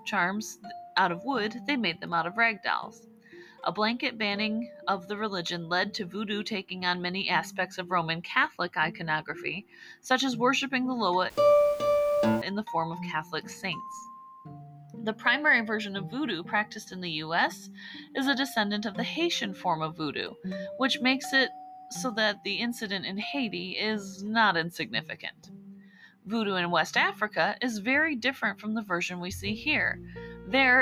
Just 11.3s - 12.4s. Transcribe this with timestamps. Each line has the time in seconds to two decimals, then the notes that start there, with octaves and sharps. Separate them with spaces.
11.37 D5
11.80 D5
12.23 A2